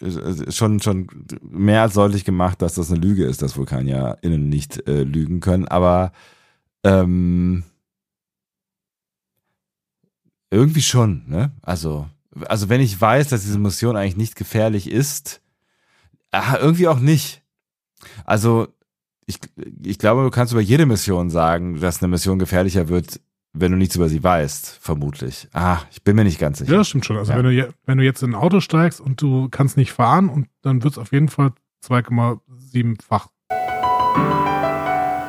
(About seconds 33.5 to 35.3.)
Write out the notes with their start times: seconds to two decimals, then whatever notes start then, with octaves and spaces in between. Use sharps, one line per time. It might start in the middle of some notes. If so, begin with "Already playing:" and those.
Already playing: E5 F#5
33.68 F#5
33.83 B5
34.00 B5
34.15 E2 D3 G3 C#6
34.31 B5
34.46 G5
34.63 E5
34.86 F#5